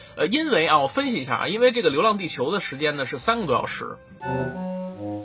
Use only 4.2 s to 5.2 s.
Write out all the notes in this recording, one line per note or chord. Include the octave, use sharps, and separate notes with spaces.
E2 C3 F#3 F#5 A5
F#3
G#2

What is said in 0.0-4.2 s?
呃，因为啊，我分析一下啊，因为这个《流浪地球》的时间呢是三个多小时，